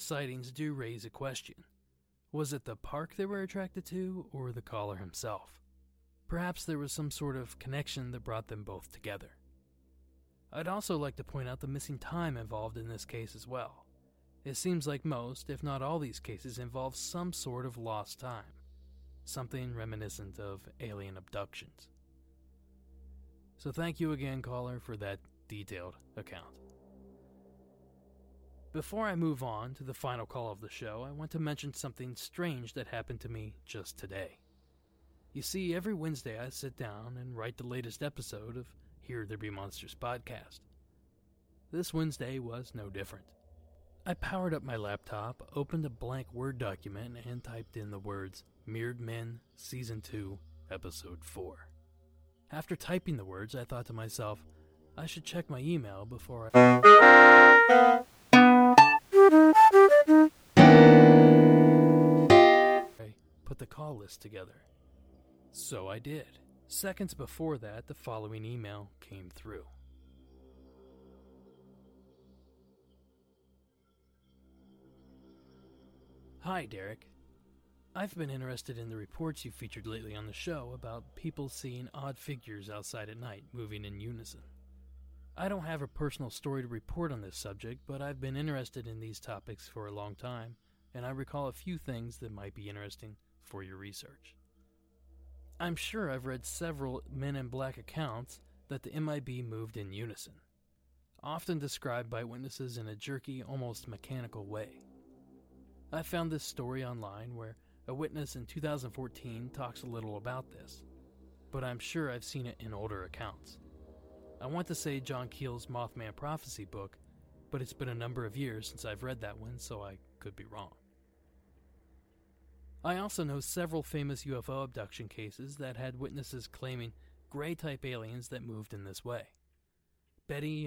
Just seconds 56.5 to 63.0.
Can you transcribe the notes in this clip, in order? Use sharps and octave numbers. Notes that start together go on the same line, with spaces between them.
B2
G#3 D#5
C4 D4 F4 A#4
A#3 B3
B3
A5
G4
D#4
A5
G4
D5
D#4
D#3 A#3 B3 C#4 D4 E4
F4 G4 D#5 F5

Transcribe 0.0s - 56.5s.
sightings do raise a question. Was it the park they were attracted to, or the caller himself? Perhaps there was some sort of connection that brought them both together. I'd also like to point out the missing time involved in this case as well. It seems like most, if not all, these cases involve some sort of lost time, something reminiscent of alien abductions. So, thank you again, caller, for that detailed account. Before I move on to the final call of the show, I want to mention something strange that happened to me just today. You see, every Wednesday I sit down and write the latest episode of Here There Be Monsters podcast. This Wednesday was no different. I powered up my laptop, opened a blank Word document, and typed in the words Mirrored Men, Season 2, Episode 4. After typing the words, I thought to myself, I should check my email before